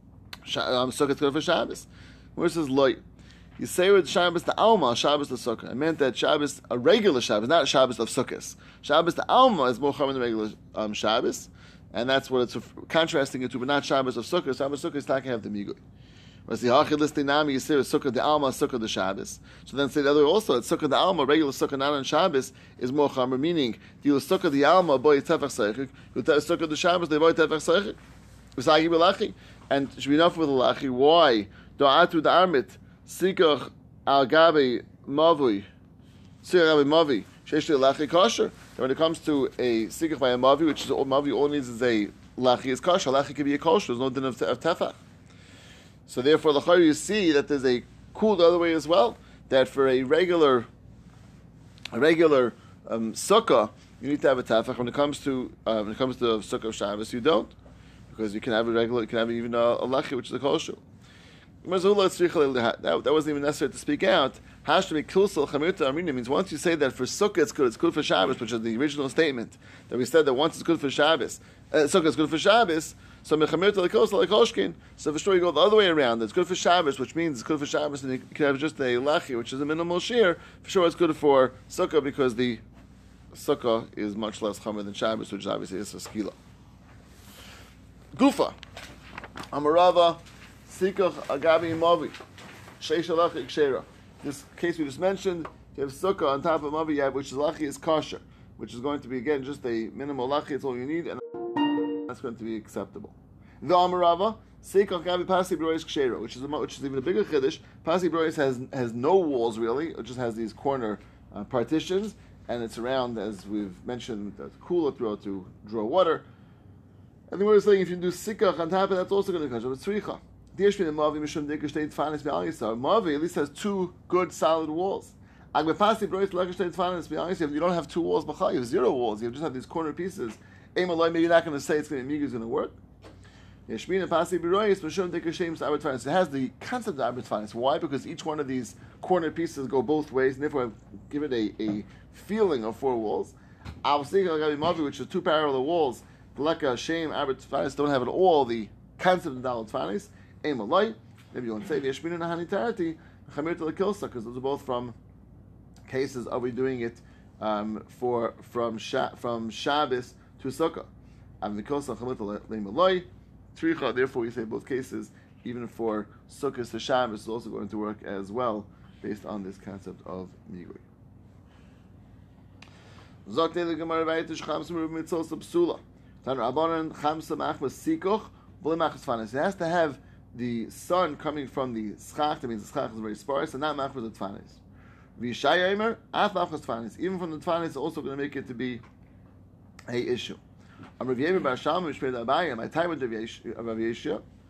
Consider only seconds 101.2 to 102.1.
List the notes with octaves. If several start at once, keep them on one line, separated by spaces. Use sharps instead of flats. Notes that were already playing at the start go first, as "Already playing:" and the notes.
Already playing: A#4
F4
D4 A#5
A#4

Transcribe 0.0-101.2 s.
um, sukkah, it's good for Shabbos. Where says loy. You say with Shabbos the Alma, Shabbos the Sukkah. I meant that Shabbos, a regular Shabbos, not Shabbos of Sukkahs. Shabbos the Alma is more common than regular um, Shabbos and that's what it's contrasting it to, but not Shabbos of Sukkah. Shabbos of Sukkah is talking have the Migui. Whereas the Hachid the Nami you say Sukkah the Alma, Sukkah the Shabbos. So then say the other also, it's Sukkah the Alma, regular Sukkah not on Shabbos, is more Chamer, meaning, the Sukkah the Alma, boy Tefach Seichik, Sukkah the Shabbos, they boy Tefach Seichik. And should be enough with the Lachi. Why? Do'atu the Sikach al Gabi Sikach Gabi Mavi, Shesh Lachi Kosher when it comes to a sikach by a mavi, which is all mavi all needs is a lachi is kosher. Lachi can be a kosher. There's no din of, of tefach. So therefore, lachar you see that there's a cool the other way as well. That for a regular, a regular um, sukkah, you need to have a tefach. When it comes to uh, when it comes to sukkah of Shabbos, you don't, because you can have a regular, you can have even a, a lachi, which is a kosher. That, that wasn't even necessary to speak out. Hashmi kilsel chamirta amrina means once you say that for sukkah it's good, it's good for Shabbos, which is the original statement that we said that once it's good for Shabbos, uh, sukkah is good for Shabbos. So. So for sure you go the other way around. It's good for Shabbos, which means it's good for Shabbos, and you can have just a lachi, which is a minimal shear. For sure, it's good for sukkah because the sukkah is much less chamer than Shabbos, which obviously is a skila. Gufa, Amarava. Sikach Agabi Mavi. This case we just mentioned, you have Sukkah on top of Mavi, which is Lachi is kosher, which is going to be, again, just a minimal Lachi, it's all you need, and